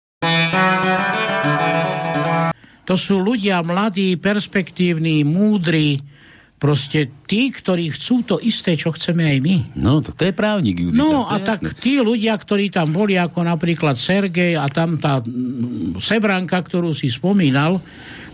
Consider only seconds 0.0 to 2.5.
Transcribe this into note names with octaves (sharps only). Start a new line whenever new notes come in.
E3
F#3
F#3
G3
A3
G3
D3
E3
E3
F#3
E3
D3
E3